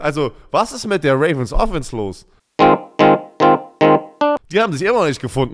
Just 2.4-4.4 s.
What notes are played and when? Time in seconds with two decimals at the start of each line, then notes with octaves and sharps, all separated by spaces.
2.59 D#3 G#3 C4 F4
2.99 D#3 G#3 C4 F4
3.40 D#3 G#3 C4 F4
3.81 D#3 G#3 C4 F4
4.21 D4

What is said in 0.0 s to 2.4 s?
Also, was ist mit der Ravens Offense los?